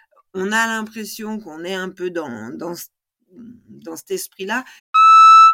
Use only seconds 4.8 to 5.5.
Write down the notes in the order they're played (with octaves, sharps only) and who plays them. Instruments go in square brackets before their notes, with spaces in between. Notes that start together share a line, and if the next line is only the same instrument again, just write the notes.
[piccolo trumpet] E6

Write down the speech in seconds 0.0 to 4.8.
on a l'impression qu'on est un peu dans dans dans cet esprit-là.